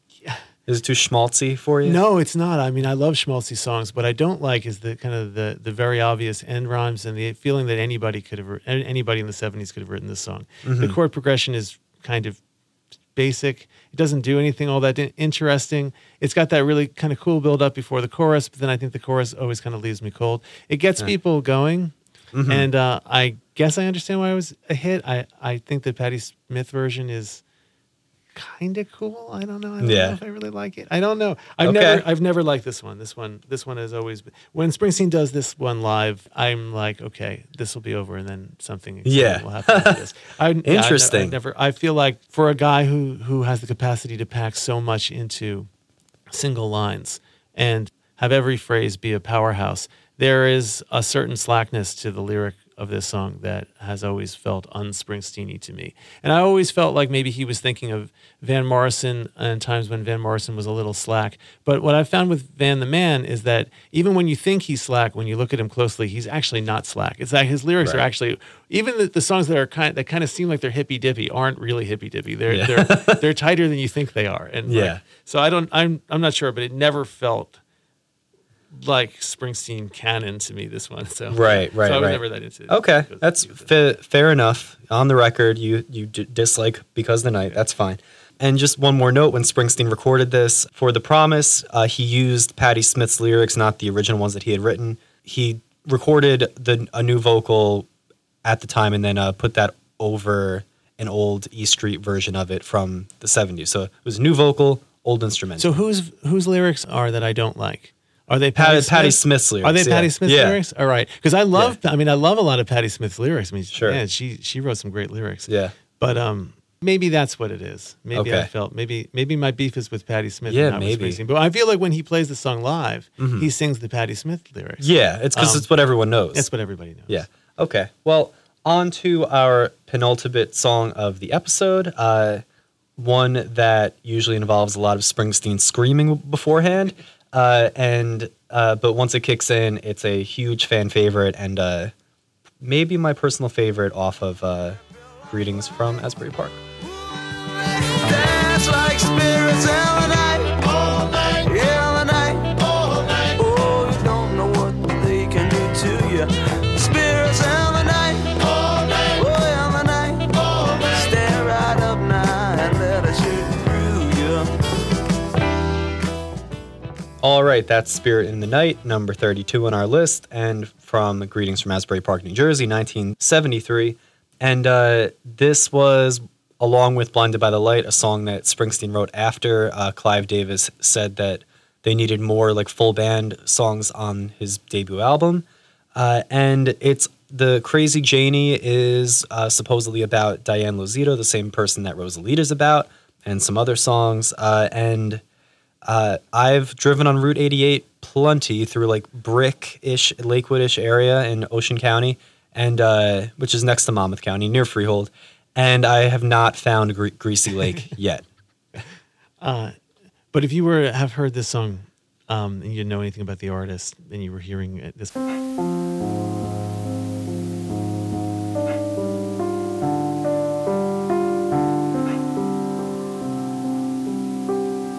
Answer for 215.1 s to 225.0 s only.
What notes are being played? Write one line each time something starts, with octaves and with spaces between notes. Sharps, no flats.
C4
F3
G#2
G#2
C4
F3
G#2
G#2
D4
G3
F4
D3
D4
G3
F4
D3
C4
G3
G4
C3
C4
G3
G4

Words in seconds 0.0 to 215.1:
Is it too schmaltzy for you? No, it's not. I mean, I love schmaltzy songs. but I don't like is the kind of the the very obvious end rhymes and the feeling that anybody could have anybody in the '70s could have written this song. The chord progression is kind of basic. It doesn't do anything all that interesting. It's got that really kind of cool build up before the chorus, but then I think the chorus always kind of leaves me cold. It gets people going, and uh, I guess I understand why it was a hit. I I think the Patti Smith version is kind of cool. I don't know. I don't Yeah. know if I really like it. I don't know. I've Okay. never I've never liked this one. This one this one has always been when Springsteen does this one live, I'm like, okay, this will be over and then something Yeah. will happen this. I, yeah, I've Interesting. I've never I feel like for a guy who who has the capacity to pack so much into single lines and have every phrase be a powerhouse, there is a certain slackness to the lyric of this song that has always felt unspringsteeny to me. And I always felt like maybe he was thinking of Van Morrison and times when Van Morrison was a little slack. But what I found with Van the Man is that even when you think he's slack, when you look at him closely, he's actually not slack. It's that his lyrics are actually even the, the songs that are kind that kind of seem like they're hippy dippy aren't really hippy dippy. They're Yeah. they're they're tighter than you think they are. And like, Yeah. so I don't I'm I'm not sure, but it never felt like Springsteen canon to me. This one, so Right, right, So I was right. never that into. Okay, that's fa- fair enough. On the record, you you d- dislike because the night. That's fine. And just one more note: when Springsteen recorded this for "The Promise," uh, he used Patti Smith's lyrics, not the original ones that he had written. He recorded the a new vocal at the time, and then uh, put that over an old E Street version of it from the '70s. So it was a new vocal, old instrumental. So whose whose lyrics are that I don't like? Are they Patty, Patti, Patti Smith? Smith's lyrics. Are they yeah. Patti Smith yeah. lyrics? All right, because I love. I mean, I love a lot of Patti Smith lyrics. I mean, Sure. man, she she wrote some great lyrics. Yeah. But um, maybe that's what it is. Maybe I felt maybe maybe my beef is with Patti Smith. Yeah, maybe. But I feel like when he plays the song live, he sings the Patti Smith lyrics. Yeah, it's because Um, it's what everyone knows. that's what everybody knows. Yeah. Okay. Well, on to our penultimate song of the episode. Uh, one that usually involves a lot of Springsteen screaming beforehand, uh, and uh, but once it kicks in, it's a huge fan favorite and uh, maybe my personal favorite off of uh, "Greetings from Asbury Park." All right, that's Spirit in the Night, number 32 on our list, and from Greetings from Asbury Park, New Jersey, 1973. And uh, this was, along with Blinded by the Light, a song that Springsteen wrote after uh, Clive Davis said that they needed more like full band songs on his debut album. Uh, and it's the Crazy Janie is uh, supposedly about Diane Lozito, the same person that Rosalita's about, and some other songs. Uh, and uh, I've driven on Route 88 plenty through like brick-ish, Lakewood-ish area in Ocean County, and uh, which is next to Monmouth County, near Freehold, and I have not found Gre- Greasy Lake yet. But if you were have heard this song um, and you didn't know anything about the artist and you were hearing it- this